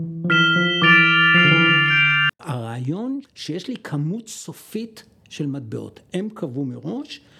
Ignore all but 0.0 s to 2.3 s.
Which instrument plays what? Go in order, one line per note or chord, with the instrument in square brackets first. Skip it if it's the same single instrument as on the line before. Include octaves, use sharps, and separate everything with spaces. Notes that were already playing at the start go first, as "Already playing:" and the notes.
Already playing: [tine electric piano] E3
F3
[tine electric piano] E3 [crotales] F6 B6 E7 G7
[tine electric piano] F3
[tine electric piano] E3 [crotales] D6 A6 D7 F7
[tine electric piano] F3 [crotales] F6 C7 F7
[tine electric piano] D3
E3
D3
[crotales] G6 D7 F7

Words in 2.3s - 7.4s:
הרעיון שיש לי כמות סופית של מטבעות, הם קבעו מראש